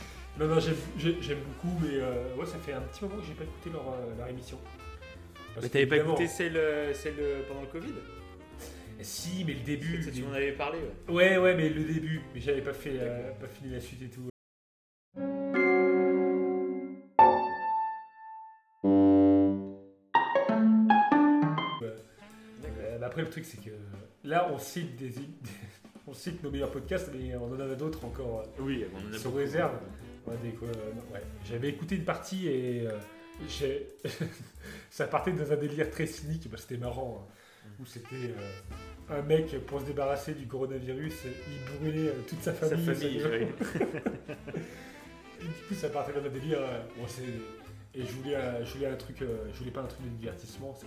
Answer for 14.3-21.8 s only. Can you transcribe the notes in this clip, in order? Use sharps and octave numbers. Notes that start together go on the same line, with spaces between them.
G3 C#4
C4 F#4 C7
A5
G2
A#5
C#5
A3
G#5
D4
D#3
C6